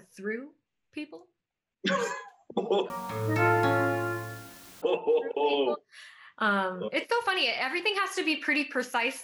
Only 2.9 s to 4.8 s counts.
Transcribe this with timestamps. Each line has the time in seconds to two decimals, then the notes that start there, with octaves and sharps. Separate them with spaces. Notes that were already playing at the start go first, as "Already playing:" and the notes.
Already playing: F#3 A#3
3.09 A2
3.26 D#4
3.36 F4 A4
3.63 C#4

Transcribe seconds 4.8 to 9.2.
um, it's so funny. Everything has to be pretty precise,